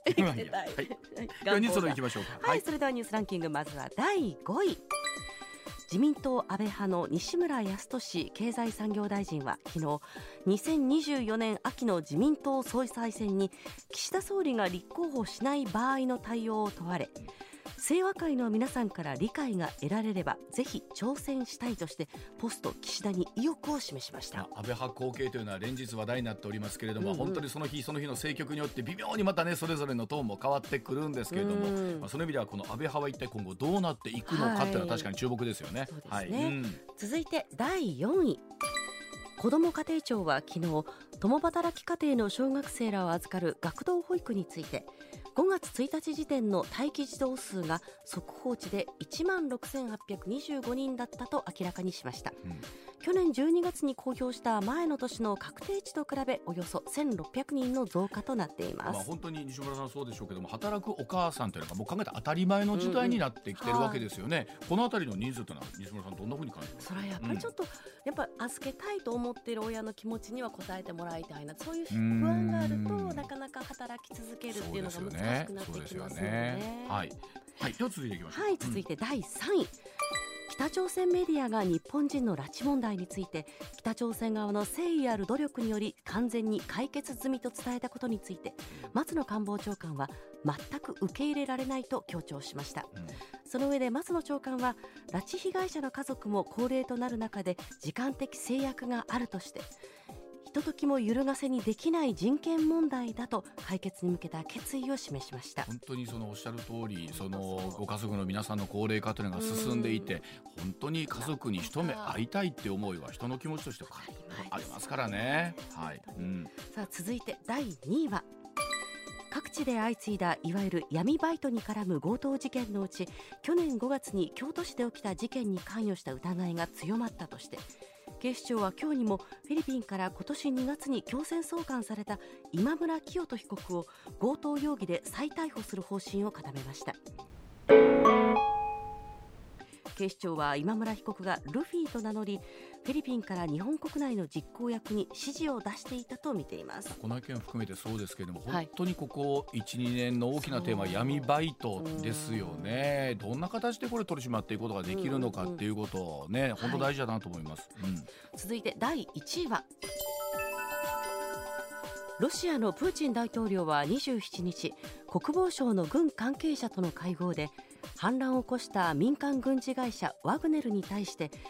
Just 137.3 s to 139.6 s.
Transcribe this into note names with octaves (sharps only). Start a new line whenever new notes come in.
E3 B3 C#4 A4 C#5
A3 B3 C#6 D6
G#5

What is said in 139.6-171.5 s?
警視庁は今村被告がルフィと名乗りフィリピンから日本国内の実行役に指示を出していたと見ています。この件を含めてそうですけれども、はい、本当にここ1、2年の大きなテーマ闇バイトですよね。どんな形でこれ取り締まっていくことができるのかっていうことをね、うんうん、本当大事だなと思います、はい。うん、続いて第1位は ロシアのプーチン大統領は27日 国防省の軍関係者との会合で反乱を起こした民間軍事会社ワグネルに対して